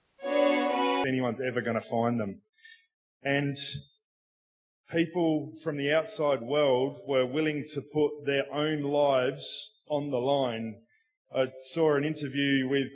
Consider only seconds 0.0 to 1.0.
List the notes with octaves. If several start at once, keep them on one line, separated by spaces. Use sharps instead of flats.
B3 D4 F#4 C#5
C#4 F#4 B4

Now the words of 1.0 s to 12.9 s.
anyone's ever going to find them. And people from the outside world were willing to put their own lives on the line. I saw an interview with